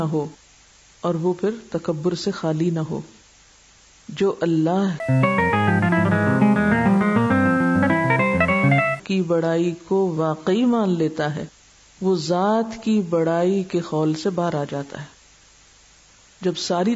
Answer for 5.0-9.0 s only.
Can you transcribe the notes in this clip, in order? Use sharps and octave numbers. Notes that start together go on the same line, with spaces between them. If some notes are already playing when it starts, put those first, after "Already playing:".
Already playing: E5
C3
G3 C#5
F2 A#4
G#2 G#4
F3 G4
F3 F4
E4
G#2
G3
E3 G#3
C3
G3 G#3
E2 G#3
A#2 A#3
F3 G3
F3 G#3
A#2 A#3
G2 C4
F3
F3
G2
C#4
E3 E4
C3
A#4
G3 C5
F2
E5
G3 C#5
C#3
F5
E5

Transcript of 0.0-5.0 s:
ہو، اور وہ پھر تکبر سے خالی نہ ہو۔ جو اللہ